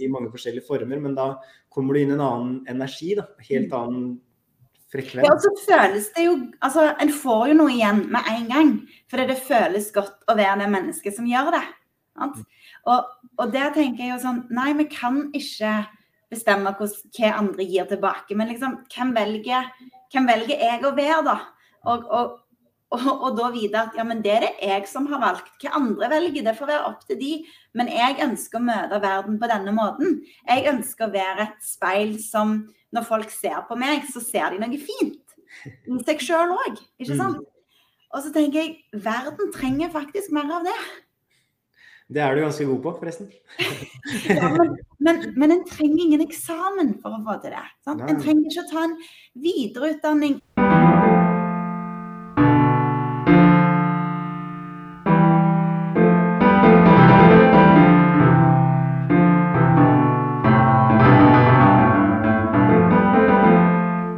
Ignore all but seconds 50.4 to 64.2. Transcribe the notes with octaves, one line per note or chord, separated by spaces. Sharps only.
G3 B3
E3
F3
G3
F3 A3
B2 D3
D3 F3
E3 G3
F3 A3
G3 B3
F3 A3
E3 G3
C3 E3
E3 G3
F3 A3
A3 C4
E3 G3
D3 F3
D3
C3 E3
D3 F3
C3 E3
B2 D3
A2 C3
A2
C3
G2 B2
B2 D3
B2
C3
G2 B2
A2
G2
A2
A2
A2
G2 B2
F3 A3
G3 B3
A3 C4
G3 B3
F3 A3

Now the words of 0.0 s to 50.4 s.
i mange forskjellige former. Men da kommer du inn i en annen energi, da, helt annen frekvens. Ja, og så føles det jo Altså, en får jo noe igjen med en gang. Fordi det føles godt å være det mennesket som gjør det. Og, og, der tenker jeg jo sånn Nei, vi kan ikke bestemme hva andre gir tilbake. Men liksom, hvem velger, hvem velger jeg å være, da? Og, og, og, og, da vite at ja, men det er det jeg som har valgt. Hva andre velger, det får være opp til de. Men jeg ønsker å møte verden på denne måten. Jeg ønsker å være et speil som når folk ser på meg, så ser de noe fint i seg sjøl òg. Ikke sant? Og så tenker jeg verden trenger faktisk mer av det. Det er du ganske god på, forresten. ja, men, men, men, en trenger ingen eksamen for å få til det. Sant? En trenger ikke å ta en videreutdanning.